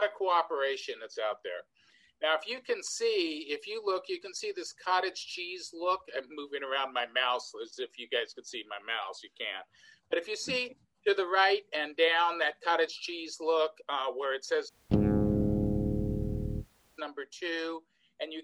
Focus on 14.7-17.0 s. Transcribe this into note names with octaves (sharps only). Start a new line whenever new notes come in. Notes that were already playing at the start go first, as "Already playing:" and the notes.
D#1 C#2 G#2